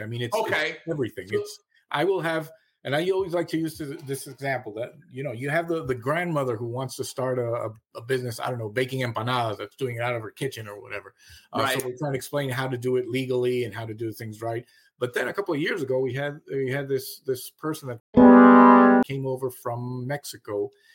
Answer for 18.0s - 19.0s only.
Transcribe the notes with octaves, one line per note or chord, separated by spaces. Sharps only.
G3 G#3 B3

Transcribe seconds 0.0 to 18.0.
I mean, it's okay. It's everything. So, it's. I will have and I always like to use this example that you know you have the, the grandmother who wants to start a, a business I don't know baking empanadas that's doing it out of her kitchen or whatever. Uh, right. So we're trying to explain how to do it legally and how to do things right. But then a couple of years ago we had we had this this person that